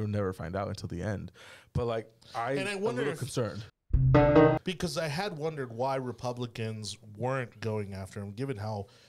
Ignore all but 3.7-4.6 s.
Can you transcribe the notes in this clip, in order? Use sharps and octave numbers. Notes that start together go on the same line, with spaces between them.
C3
D3
D#3